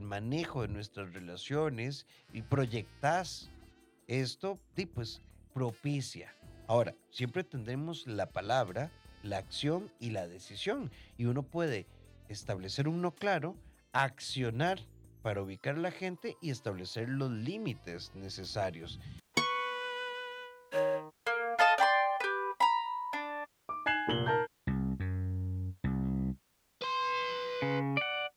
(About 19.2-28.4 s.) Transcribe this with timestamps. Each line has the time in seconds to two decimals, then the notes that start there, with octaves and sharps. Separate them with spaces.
19.37 B4 C#6
20.73 D#3 C#5
21.27 A#3
21.59 F4 A4 D#5 A5
21.78 D5 G5 B5 C6
22.20 G4 B4
22.60 A#5 B5
23.13 D4
23.69 D6
23.86 G#5 F#6 G#6 C7 E7 F#7
24.07 F1 A#2 F#7 G7
24.26 A#4 A5 G6
24.67 C2
25.00 F#2
25.84 C2
26.82 B4 C6
27.62 C#3
27.97 D5 F#5